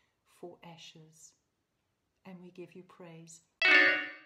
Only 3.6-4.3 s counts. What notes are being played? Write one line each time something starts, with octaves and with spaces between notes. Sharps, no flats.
D4 D#4 F#4 C#5 E5